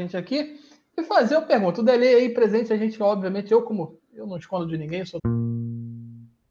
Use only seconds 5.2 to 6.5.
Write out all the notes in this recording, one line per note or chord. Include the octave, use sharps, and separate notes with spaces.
A#2